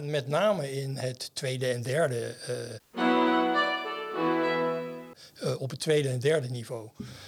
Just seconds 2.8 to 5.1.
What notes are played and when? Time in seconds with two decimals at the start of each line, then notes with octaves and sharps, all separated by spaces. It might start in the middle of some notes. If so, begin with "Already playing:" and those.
2.96 F#3 B3 E4 F#5
3.25 F#5
3.55 D5
3.84 A4
4.13 E3 B3 E4 F#4
4.43 E5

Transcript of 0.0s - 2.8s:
En met name in het tweede en derde,